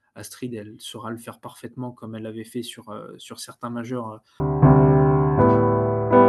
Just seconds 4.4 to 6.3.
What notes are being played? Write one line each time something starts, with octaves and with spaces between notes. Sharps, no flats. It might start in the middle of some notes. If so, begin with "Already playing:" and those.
Already playing: D2 C3 G3
D2 C3 G3
A2 G3 B3 E4
G3 B3 E4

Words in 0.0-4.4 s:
Astrid, elle saura le faire parfaitement comme elle l'avait fait sur, sur certains majeurs